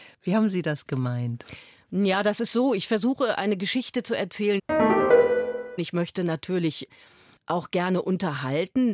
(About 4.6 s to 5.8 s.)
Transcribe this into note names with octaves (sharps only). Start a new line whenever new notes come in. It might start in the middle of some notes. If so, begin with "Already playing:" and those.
D#4
A3
G4
C5
B4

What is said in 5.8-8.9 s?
Ich möchte natürlich auch gerne unterhalten.